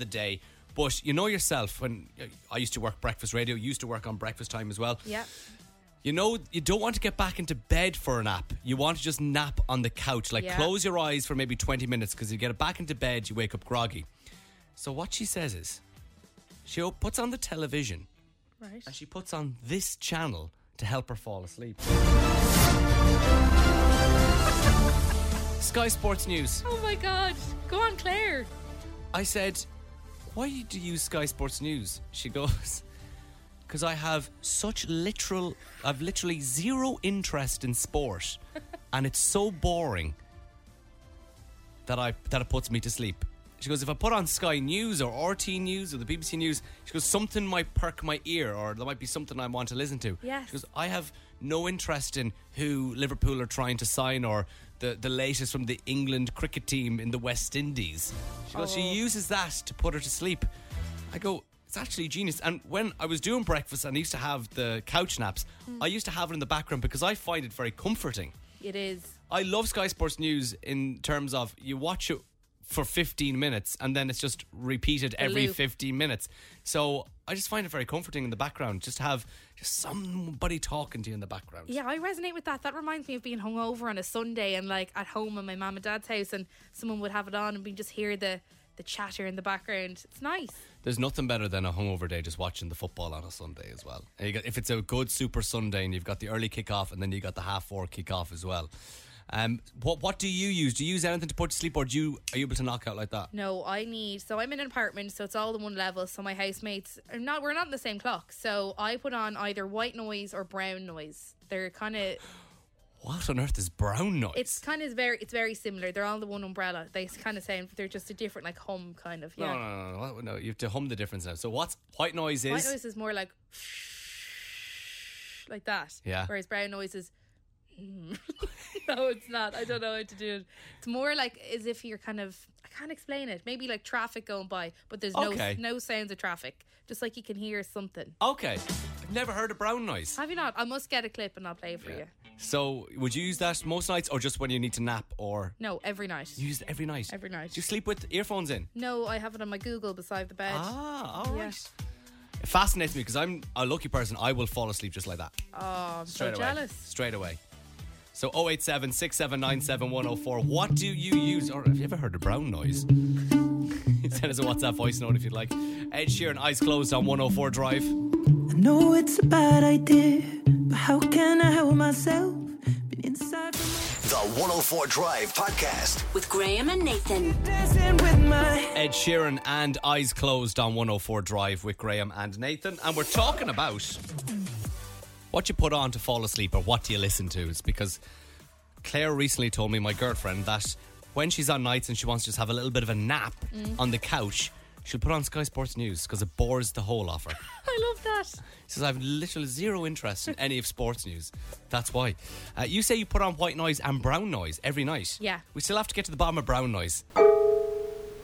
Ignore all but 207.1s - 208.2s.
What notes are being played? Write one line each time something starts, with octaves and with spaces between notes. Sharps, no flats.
G#4 A4 E5 G#5 D#6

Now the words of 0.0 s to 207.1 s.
the day. But you know yourself, when uh, I used to work breakfast radio, used to work on breakfast time as well. Yeah. You know, you don't want to get back into bed for a nap. You want to just nap on the couch. Like, Yeah. close your eyes for maybe 20 minutes because you get back into bed, you wake up groggy. So, what she says is, she puts on the television Right. and she puts on this channel to help her fall asleep. Sky Sports News. Oh my god. Go on, Claire. I said, Why do you use Sky Sports News? She goes, Because I have such literal, I've literally zero interest in sport, and it's so boring that I that it puts me to sleep. She goes, if I put on Sky News or RT News or the BBC News, she goes, something might perk my ear or there might be something I want to listen to. Yes. She goes, I have no interest in who Liverpool are trying to sign or the, the latest from the England cricket team in the West Indies. She goes, she Oh. uses that to put her to sleep. I go, it's actually genius. And when I was doing breakfast and I used to have the couch naps, hmm. I used to have it in the background because I find it very comforting. It is. I love Sky Sports News in terms of you watch it for 15 minutes and then it's just repeated every 15 minutes. So I just find it very comforting in the background just to have just somebody talking to you in the background. Yeah, I resonate with that. That reminds me of being hungover on a Sunday and like at home in my mum and dad's house, and someone would have it on and we just hear the the chatter in the background. It's nice. There's nothing better than a hungover day just watching the football on a Sunday as well. Got, if it's a good Super Sunday and you've got the early kick-off and then you got the half four kick-off as well. Um, what what do you use? Do you use anything to put to sleep, or do you are you able to knock out like that? No, I need. So I'm in an apartment, so it's all in one level. So my housemates are not. We're not in the same clock. So I put on either white noise or brown noise. They're kind of. What on earth is brown noise? It's kind of very. It's very similar. They're all the one umbrella. They kind of sound. They're just a different like hum kind of. Yeah. no, no, no, no, no. You have to hum the difference now. So what's white noise is? White noise is more like like that. Yeah. Whereas brown noise is. no, it's not. I don't know how to do it. It's more like as if you're kind of. I can't explain it. Maybe like traffic going by, but there's no Okay. no sounds of traffic. Just like you can hear something. Okay, I've never heard of brown noise. Have you not? I must get a clip and I'll play it for you. So would you use that most nights, or just when you need to nap, or No, every night. you use it every night? Every night. Do you sleep with earphones in? No, I have it on my Google beside the bed. Ah, all Yeah. It fascinates me because I'm a lucky person. I will fall asleep just like that. Oh, I'm Straight so away. jealous. Straight away. So 087 104. What do you use? Or have you ever heard of brown noise? Send us a WhatsApp voice note if you'd like. Ed Sheeran, eyes closed on 104 Drive. I know it's a bad idea, but how can I help myself? Been inside for The 104 Drive Podcast. With Graham and Nathan. with my Ed Sheeran and Eyes Closed on 104 Drive with Graham and Nathan. And we're talking about what you put on to fall asleep or what do you listen to. It's because Claire recently told me, my girlfriend, that when she's on nights and she wants to just have a little bit of a nap mm. on the couch, she'll put on Sky Sports News because it bores the whole offer. I love that. She says, I have literally zero interest in any of sports news. That's why. Uh, you say you put on white noise and brown noise every night. Yeah. We still have to get to the bottom of brown noise.